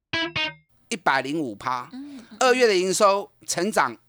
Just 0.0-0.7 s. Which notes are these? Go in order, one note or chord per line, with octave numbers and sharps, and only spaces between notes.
E4
D#4